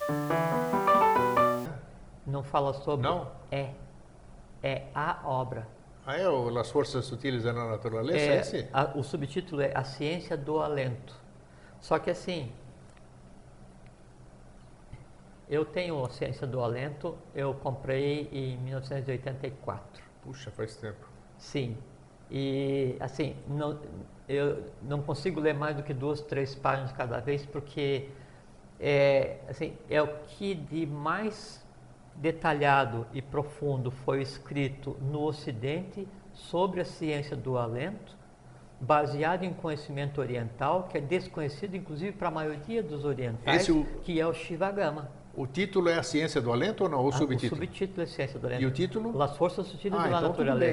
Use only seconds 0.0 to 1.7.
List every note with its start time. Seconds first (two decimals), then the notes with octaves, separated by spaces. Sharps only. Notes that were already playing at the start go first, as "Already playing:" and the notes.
Already playing: D5
0.09 D3
0.30 E3
0.52 B3
0.73 G3
0.87 D5 D6
0.95 G3
1.01 A4 A5
1.15 B2 B4 B5
1.37 B2 D5 D6